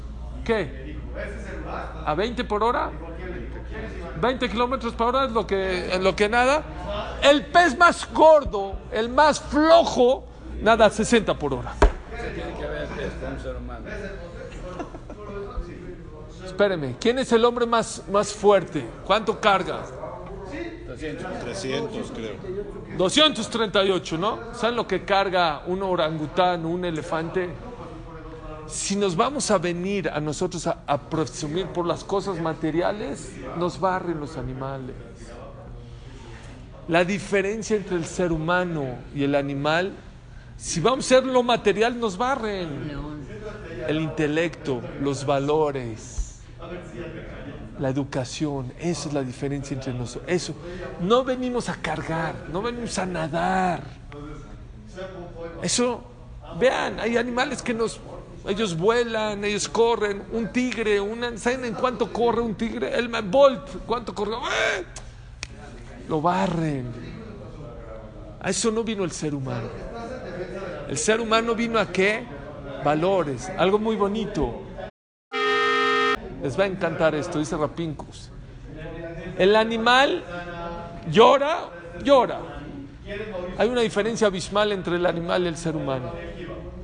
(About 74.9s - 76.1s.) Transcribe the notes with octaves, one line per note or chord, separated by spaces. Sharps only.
C4 G#4 A#4